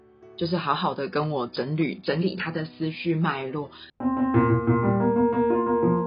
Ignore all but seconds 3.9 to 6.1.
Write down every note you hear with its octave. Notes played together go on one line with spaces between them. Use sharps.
C4
C4
A#2
A#2
A#2
G3
A#3
A#3
A#3
F4
A#3
F3